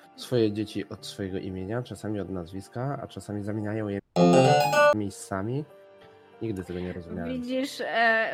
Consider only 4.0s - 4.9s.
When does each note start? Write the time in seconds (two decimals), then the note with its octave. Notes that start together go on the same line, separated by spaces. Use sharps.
4.16 F2
4.33 C3
4.45 D3
4.60 G#5
4.73 D4